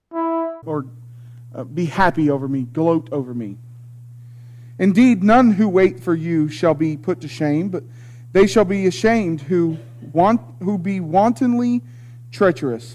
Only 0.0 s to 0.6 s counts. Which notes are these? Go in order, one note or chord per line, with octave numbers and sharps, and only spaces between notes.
E4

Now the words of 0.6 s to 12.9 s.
or uh, be happy over me, gloat over me. Indeed, none who wait for you shall be put to shame, but they shall be ashamed who, want, who be wantonly treacherous.